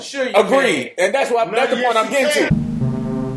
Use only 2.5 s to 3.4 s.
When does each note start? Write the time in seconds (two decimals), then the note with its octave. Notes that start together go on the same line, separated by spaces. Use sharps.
2.51 D#3 G#3 A#3
2.81 C3